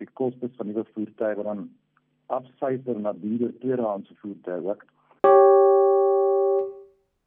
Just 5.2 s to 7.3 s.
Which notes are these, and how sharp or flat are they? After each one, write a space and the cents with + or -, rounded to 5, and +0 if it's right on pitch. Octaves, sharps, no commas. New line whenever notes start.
G4 +0 C#5 +0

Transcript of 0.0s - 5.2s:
die kostes van nuwe voertuie wat dan afsyfer na duurder tweedehandse voertuie ook.